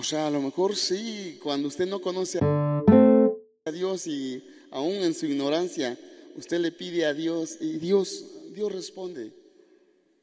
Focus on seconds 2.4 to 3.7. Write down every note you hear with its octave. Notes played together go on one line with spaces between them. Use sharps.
D3
A3 C4